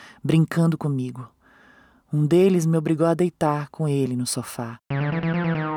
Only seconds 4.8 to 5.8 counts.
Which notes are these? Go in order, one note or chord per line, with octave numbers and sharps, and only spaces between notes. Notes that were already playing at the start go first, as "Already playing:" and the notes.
C#3
D3
E3
E3
F3
E3
D#3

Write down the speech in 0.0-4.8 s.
brincando comigo. Um deles me obrigou a deitar com ele no sofá.